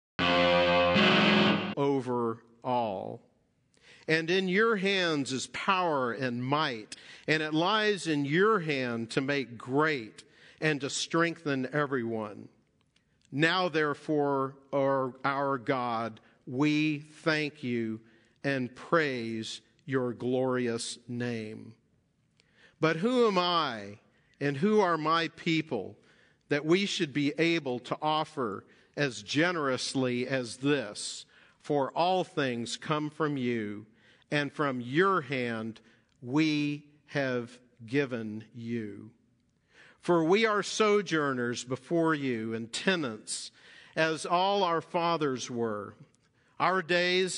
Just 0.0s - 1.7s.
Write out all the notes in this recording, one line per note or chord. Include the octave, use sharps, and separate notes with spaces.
F2
G#2 F#3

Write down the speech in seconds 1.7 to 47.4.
over all. And in your hands is power and might, and it lies in your hand to make great and to strengthen everyone. Now, therefore, our God, we thank you and praise your glorious name. But who am I and who are my people that we should be able to offer as generously as this? For all things come from you, and from your hand we have given you. For we are sojourners before you and tenants, as all our fathers were. Our days